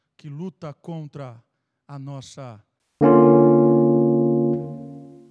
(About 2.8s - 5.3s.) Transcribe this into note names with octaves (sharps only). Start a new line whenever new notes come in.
D3 A#3 C#4 F4